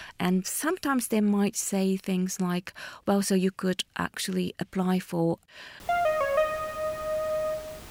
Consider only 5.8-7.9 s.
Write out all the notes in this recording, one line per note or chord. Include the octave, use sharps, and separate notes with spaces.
F5
D#5
C#5
D#5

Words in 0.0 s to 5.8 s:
And sometimes they might say things like, well, so you could actually apply for